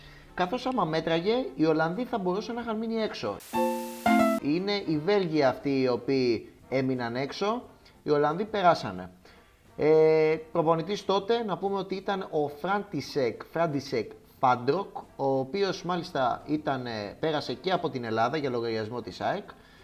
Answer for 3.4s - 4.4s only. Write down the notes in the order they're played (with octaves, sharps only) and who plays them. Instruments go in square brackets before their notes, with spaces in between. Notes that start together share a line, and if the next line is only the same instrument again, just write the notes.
[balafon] A#3 F4 C5 [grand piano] A5
[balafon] A3 C4 E4 [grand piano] F5
[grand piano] E5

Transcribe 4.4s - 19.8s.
Είναι οι Βέλγοι αυτοί οι οποίοι έμειναν έξω, οι Ολλανδοί περάσανε. Ε, προπονητής τότε να πούμε ότι ήταν ο Φράντισεκ, Φράντισεκ Φάντροκ, ο οποίος μάλιστα ήταν, πέρασε και από την Ελλάδα για λογαριασμό της ΑΕΚ